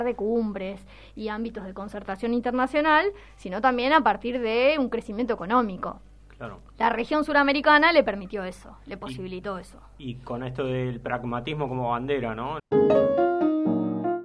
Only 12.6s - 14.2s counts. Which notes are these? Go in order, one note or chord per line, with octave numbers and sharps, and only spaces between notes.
F1 D#2 C#3 G#3 G#4
D#5
C#5
F4
D#4
A#1 A#2 F#3 A#3
F4